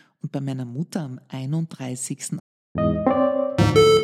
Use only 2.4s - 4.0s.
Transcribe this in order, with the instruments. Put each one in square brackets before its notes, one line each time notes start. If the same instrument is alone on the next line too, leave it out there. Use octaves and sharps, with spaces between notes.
[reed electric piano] E2 G#2 D#5
C4 C#5 D5
[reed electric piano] D2 F3 [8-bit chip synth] G#2
[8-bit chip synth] A4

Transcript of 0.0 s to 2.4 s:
und bei meiner Mutter am 31.